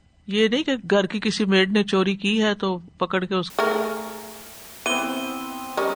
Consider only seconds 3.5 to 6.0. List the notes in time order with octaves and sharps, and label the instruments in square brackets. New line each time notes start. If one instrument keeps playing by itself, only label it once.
[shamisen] A3 G#4 A#4
[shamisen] E3 [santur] B3 C4 [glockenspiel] D#7 G7
[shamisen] G3 C#4 [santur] A#4 D#5 D#6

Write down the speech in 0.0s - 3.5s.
یہ نہیں کہ گھر کی کسی میڈ نے چوری کی ہے تو پکڑ کے اس